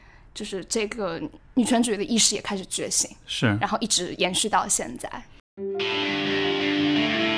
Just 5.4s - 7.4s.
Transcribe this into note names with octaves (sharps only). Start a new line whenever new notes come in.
G3
F4
A2
D4
G2
D3
F2 G3
F4
G2 D4
D3
A2 A3
G2
A2 E4